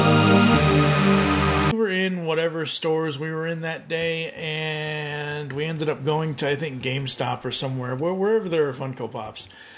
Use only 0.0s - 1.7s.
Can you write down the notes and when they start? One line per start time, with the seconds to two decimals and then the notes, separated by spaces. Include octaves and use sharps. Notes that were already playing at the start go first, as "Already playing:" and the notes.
Already playing: G#2 D#3 G3 A#3 D#6 F6
0.19 F6
0.53 D#2 D3 G3 D#6